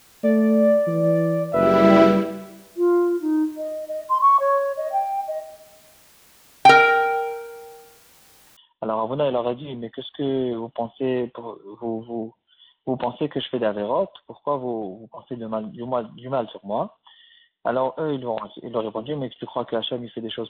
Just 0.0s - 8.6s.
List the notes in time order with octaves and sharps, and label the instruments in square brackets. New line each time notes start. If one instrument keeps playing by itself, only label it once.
[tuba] A3 [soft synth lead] D5
[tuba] E3
[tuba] F#1 [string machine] G3 E4 [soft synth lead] B4 [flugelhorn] E5
[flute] F4
D#4
D#5
D#5
C6
C#6
C#5
D#5
G5
D#5
[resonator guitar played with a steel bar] A#4 G5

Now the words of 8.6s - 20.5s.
Alors Ravuna, il aurait dit, mais qu'est-ce que vous pensez, vous, vous, vous pensez que je fais d'Averot Pourquoi vous, vous pensez du mal, du, mal, du mal sur moi? Alors eux, ils, ont, ils répondu, mais tu crois que Hachem, il fait des choses